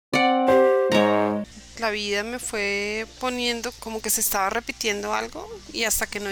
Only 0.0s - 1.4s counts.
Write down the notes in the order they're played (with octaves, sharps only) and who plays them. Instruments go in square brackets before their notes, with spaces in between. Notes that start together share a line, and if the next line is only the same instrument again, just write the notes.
[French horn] C4 [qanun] D5 F#5
[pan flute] G4 [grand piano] C5
[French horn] G#2 [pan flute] G#3 [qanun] C#5 A#5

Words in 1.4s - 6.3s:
la vida me fue poniendo como que se estaba repitiendo algo y hasta que no